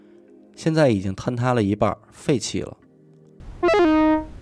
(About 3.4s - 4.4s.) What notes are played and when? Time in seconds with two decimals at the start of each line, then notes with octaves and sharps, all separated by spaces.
3.63 F4
3.68 E5
3.74 G#4
3.79 F4
3.85 D#4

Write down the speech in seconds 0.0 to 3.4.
现在已经坍塌了一半，废弃了。